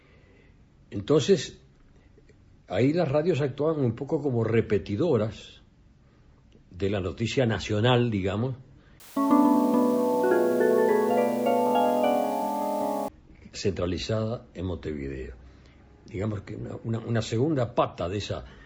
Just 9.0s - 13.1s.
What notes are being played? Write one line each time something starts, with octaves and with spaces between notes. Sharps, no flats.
A3 C#4
F#3 B3 D4
B3
B2
B2 B3 D4
A3
F#3
F#4
B2 F4 G#4
B2
F#4 A4
A3
A4
F#3 G#4 B4
B2 F5
B4 D5
B2
D4 C#5 F5
G#3
F5 G#5
G#4
C#3 D5 F#5
D4
G#3
G#4
C#3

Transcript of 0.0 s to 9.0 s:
Entonces, ahí las radios actuaban un poco como repetidoras de la noticia nacional, digamos,